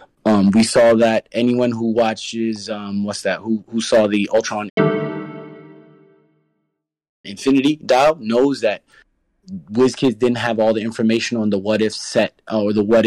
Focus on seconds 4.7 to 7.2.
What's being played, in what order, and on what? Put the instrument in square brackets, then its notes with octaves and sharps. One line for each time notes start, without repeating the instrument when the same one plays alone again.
[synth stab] D3 D#3 G3 A3